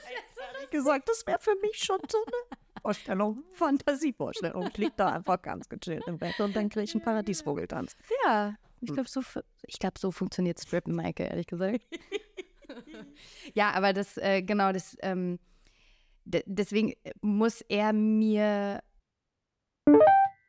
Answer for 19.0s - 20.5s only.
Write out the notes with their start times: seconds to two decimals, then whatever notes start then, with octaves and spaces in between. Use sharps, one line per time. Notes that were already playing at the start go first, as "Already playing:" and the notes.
19.87 D4
19.94 A4
20.00 D#5
20.07 G5